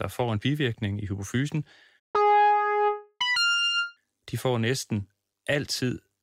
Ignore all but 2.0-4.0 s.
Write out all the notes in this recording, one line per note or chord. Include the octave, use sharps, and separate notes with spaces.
G#4
B5
F6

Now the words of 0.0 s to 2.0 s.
der får en bivirkning i hypofysen,